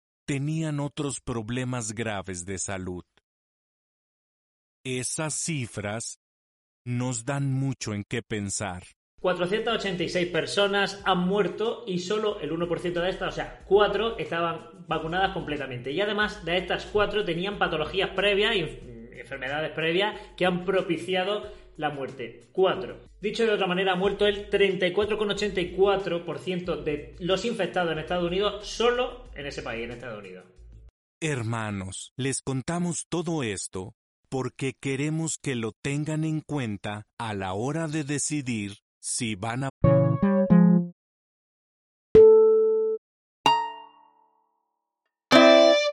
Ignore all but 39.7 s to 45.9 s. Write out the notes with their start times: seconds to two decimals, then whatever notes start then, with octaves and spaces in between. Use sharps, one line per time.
39.84 A#2 C#3 E3 C#5
40.22 G3
40.50 F3 G#3
42.15 A4
43.46 A#5
45.32 C4 E4 D5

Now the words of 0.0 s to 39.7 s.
tenían otros problemas graves de salud. Esas cifras nos dan mucho en qué pensar. 486 personas han muerto y solo el 1% de estas, o sea, 4 estaban vacunadas completamente. Y además de estas 4 tenían patologías previas y enfermedades previas que han propiciado la muerte. 4. Dicho de otra manera, ha muerto el 34,84% de los infectados en Estados Unidos solo en ese país, en Estados Unidos. Hermanos, les contamos todo esto porque queremos que lo tengan en cuenta a la hora de decidir si van a